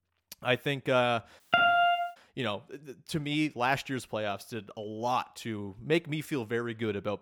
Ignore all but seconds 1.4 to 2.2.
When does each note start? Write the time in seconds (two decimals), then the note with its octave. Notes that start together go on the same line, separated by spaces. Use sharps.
1.54 F5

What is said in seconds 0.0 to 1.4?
I think uh,